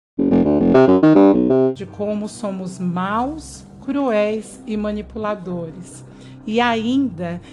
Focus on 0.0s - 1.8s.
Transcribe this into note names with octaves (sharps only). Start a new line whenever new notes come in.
F#1
F1
D2
F1
C3
F#2
D#3
G2
B1
C3